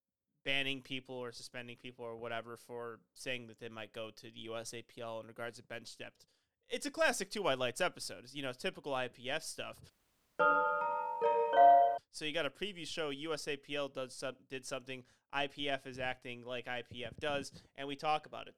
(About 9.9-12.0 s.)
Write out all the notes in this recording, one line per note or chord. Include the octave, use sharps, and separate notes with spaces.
B4 D5 A5 D#6
A#5
A#4 D5 A#5
C#5 F5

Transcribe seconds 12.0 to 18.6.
So you got a preview show. USAPL does some, did something. IPF is acting like IPF does, and we talk about it.